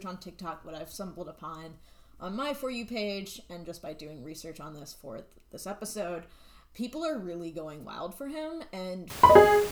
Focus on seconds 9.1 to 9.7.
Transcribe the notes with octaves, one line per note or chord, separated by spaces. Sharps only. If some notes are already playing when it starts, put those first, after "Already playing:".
B5
D#5
G#4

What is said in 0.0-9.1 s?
on TikTok, what I've stumbled upon on my For You page, and just by doing research on this for th- this episode, people are really going wild for him and